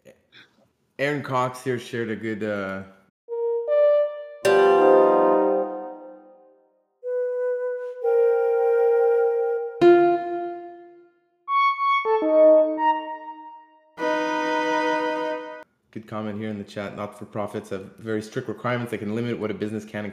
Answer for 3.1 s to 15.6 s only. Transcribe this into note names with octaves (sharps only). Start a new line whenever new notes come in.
A#4
D5
F3 G3 B3 F4
D#4 G4 C5 F#5
B4
A#4 C5 G5
F4
C#6
C#6
A4
D#4
A#5
D#4 B4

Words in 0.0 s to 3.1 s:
Aaron Cox here shared a good uh,